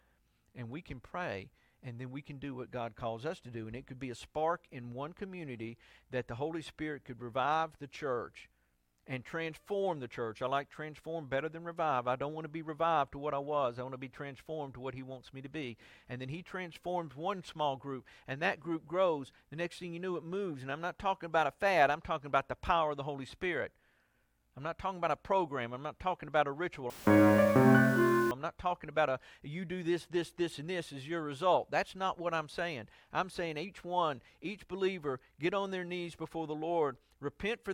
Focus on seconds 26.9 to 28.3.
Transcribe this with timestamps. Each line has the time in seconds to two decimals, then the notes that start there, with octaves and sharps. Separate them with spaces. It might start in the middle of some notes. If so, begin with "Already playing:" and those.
27.07 G#2 C#5
27.38 D5
27.55 C3 A3
27.75 F#6
27.96 F4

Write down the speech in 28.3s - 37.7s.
I'm not talking about a you do this, this, this, and this is your result. That's not what I'm saying. I'm saying each one, each believer, get on their knees before the Lord, repent for